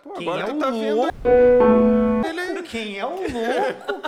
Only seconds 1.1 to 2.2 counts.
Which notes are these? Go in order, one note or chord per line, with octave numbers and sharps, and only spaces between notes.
B3
A3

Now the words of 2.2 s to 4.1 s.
ele. Quem é o louco?